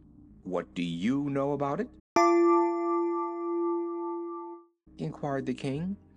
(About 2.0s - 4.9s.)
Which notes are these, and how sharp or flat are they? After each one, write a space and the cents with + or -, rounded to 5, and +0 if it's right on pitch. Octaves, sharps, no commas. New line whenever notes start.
F4 -35 A5 +5 D6 +0